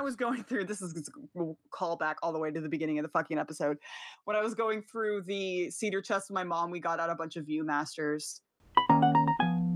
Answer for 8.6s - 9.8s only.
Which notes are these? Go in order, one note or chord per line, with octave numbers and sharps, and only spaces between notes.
B5
D#3 A#3 C#4 A#5
F#5
A#5
A#5
F3 B3 G#5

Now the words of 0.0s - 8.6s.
was going through this is we'll call back all the way to the beginning of the fucking episode. When I was going through the cedar chest with my mom, we got out a bunch of Viewmasters.